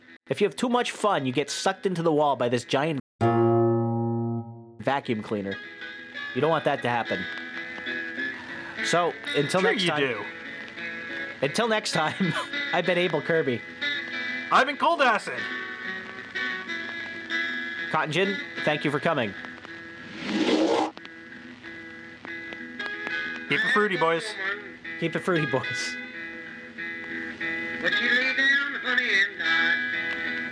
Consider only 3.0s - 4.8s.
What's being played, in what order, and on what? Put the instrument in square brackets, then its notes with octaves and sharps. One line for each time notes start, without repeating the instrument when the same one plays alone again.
[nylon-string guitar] A#2 F4 C#5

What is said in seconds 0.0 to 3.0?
If you have too much fun, you get sucked into the wall by this giant